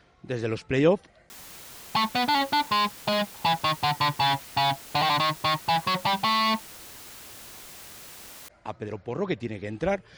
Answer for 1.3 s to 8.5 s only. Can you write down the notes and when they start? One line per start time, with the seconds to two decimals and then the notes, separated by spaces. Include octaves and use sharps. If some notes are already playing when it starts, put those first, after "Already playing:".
1.96 A3
2.15 B3
2.28 D4
2.34 C#4
2.53 D4
2.72 G#3
3.08 G#3
3.45 E3
3.64 D#3
3.83 D3
4.01 D3
4.20 C#3
4.57 C#3
4.95 D3
5.02 D#3
5.10 D3
5.20 D#3
5.44 D#3
5.69 E3
5.87 F#3
6.06 G3
6.24 A3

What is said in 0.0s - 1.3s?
desde los playoffs,